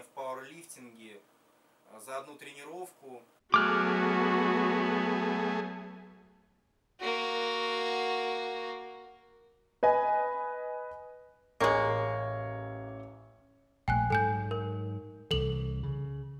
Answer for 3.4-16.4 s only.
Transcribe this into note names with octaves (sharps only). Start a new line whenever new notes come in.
F#3 A3 B3 F#4 G#4 D6 F6 F#6
A#3 F#4
B4 D#5 G#5
A1 G#3 A#3 C#5 C#6
A#1 A3 G5 G#5 F#6
G#2 F#3 A4 G#5 G6
A#4
C2 E3 A4 F#7
C#3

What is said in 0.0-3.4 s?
в пауэрлифтинге э, за одну тренировку